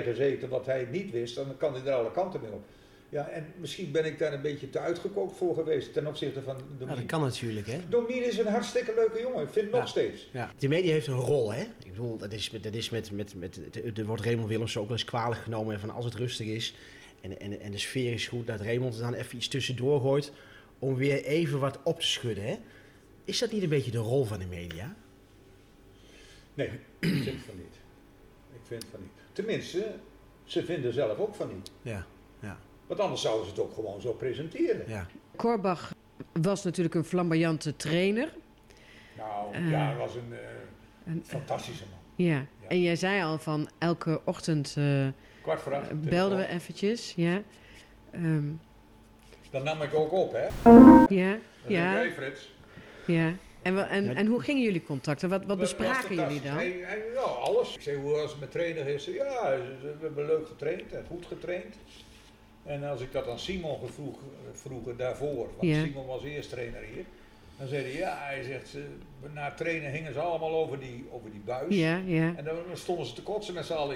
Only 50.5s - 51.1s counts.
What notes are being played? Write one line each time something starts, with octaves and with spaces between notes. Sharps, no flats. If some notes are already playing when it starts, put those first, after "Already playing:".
A#3
C4
D#4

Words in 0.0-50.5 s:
gezeten wat hij niet wist, dan kan hij er alle kanten mee op. Ja, en misschien ben ik daar een beetje te uitgekookt voor geweest ten opzichte van Domien. dat kan natuurlijk, hè? Domien is een hartstikke leuke jongen, ik vind Ja. nog steeds. Ja. De media heeft een rol, hè? Ik bedoel, dat is, met- dat is met, met, met, er wordt Raymond Willems ook wel eens kwalijk genomen van als het rustig is en, en, en de sfeer is goed, dat Raymond er dan even iets tussendoor gooit om weer even wat op te schudden, hè? Is dat niet een beetje de rol van de media? Nee, ik vind van niet. Ik vind van niet. Tenminste, ze vinden zelf ook van niet. Ja, ja, Want anders zouden ze het ook gewoon zo presenteren. ja. Korbach was natuurlijk een flamboyante trainer. Nou, Eh. ja, hij was een eh, En, fantastische man. ja. en jij zei al van elke ochtend eh, Kwart voor acht. belden we eventjes. Ja. Ehm, Dan nam ik ook op, hè?